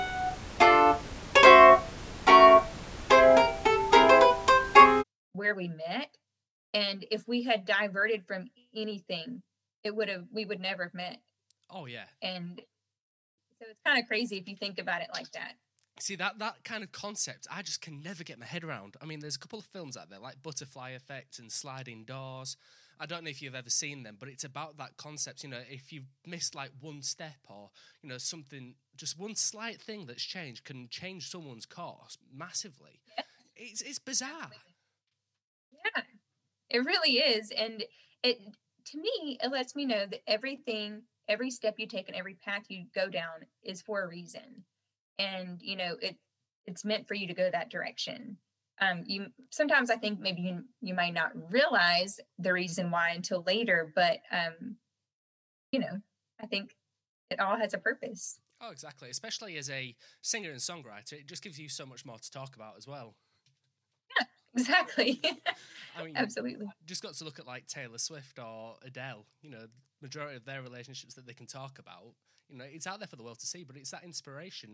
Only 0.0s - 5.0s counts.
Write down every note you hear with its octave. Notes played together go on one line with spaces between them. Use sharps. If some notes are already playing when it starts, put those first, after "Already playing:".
Already playing: F#5
D4 F4 A4
C#5
A3 C#4 F#4 C5
A3 C#4 F#4 A#4
C4 E4 G#4 C5
A#4
A4
C4 E4 G#4 A#4
C5
B4
C5
C4 F4 G#4 C#5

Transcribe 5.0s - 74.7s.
where we met, And if we had diverted from anything, it would have we would never have met. Oh yeah. And so it's kind of crazy if you think about it like that. See that that kind of concept, I just can never get my head around. I mean, there's a couple of films out there like Butterfly Effect and Sliding Doors. I don't know if you've ever seen them, but it's about that concept. You know, if you've missed like one step or you know something, just one slight thing that's changed can change someone's course massively. Yeah. It's it's bizarre. Yeah, it really is, and it to me it lets me know that everything, every step you take, and every path you go down is for a reason. And you know it it's meant for you to go that direction. Um you sometimes i think maybe you you might not realize the reason why until later but um you know i think it all has a purpose. Oh exactly especially as a singer and songwriter it just gives you so much more to talk about as well exactly i mean absolutely just got to look at like taylor swift or adele you know majority of their relationships that they can talk about you know, it's out there for the world to see, but it's that inspiration.